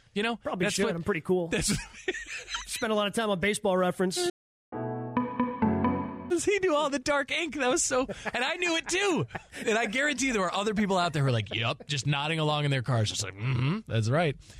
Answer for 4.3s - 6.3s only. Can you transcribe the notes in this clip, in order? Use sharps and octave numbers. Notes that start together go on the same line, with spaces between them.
B2 A3 E4
B3
B3
F#2 C#3 F#3 A3 C#4 E4
B3